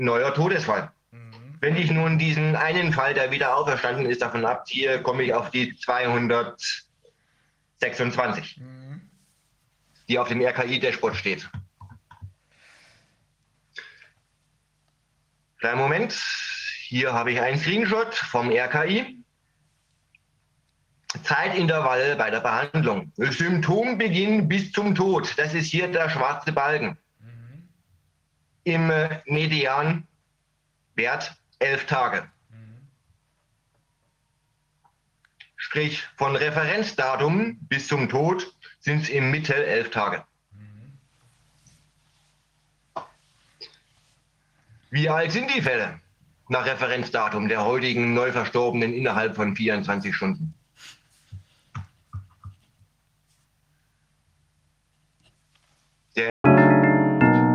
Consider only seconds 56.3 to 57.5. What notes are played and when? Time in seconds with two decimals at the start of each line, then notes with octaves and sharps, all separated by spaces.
56.44 C#3 F#3 A3 D4
56.58 D#4
56.70 D4
56.84 D#4
57.21 B2 F#3 A#3 D#4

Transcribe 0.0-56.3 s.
neuer Todesfall. Mhm. Wenn ich nun diesen einen Fall, der wieder auferstanden ist, davon abziehe, komme ich auf die 226, mhm. die auf dem RKI-Dashboard steht. Kleinen Moment. Hier habe ich einen Screenshot vom RKI. Zeitintervall bei der Behandlung. Symptombeginn bis zum Tod. Das ist hier der schwarze Balken. Mhm. Im äh, Median Wert elf Tage. Mhm. Sprich, von Referenzdatum bis zum Tod sind es im Mittel elf Tage. Wie alt sind die Fälle nach Referenzdatum der heutigen Neuverstorbenen innerhalb von 24 Stunden? Der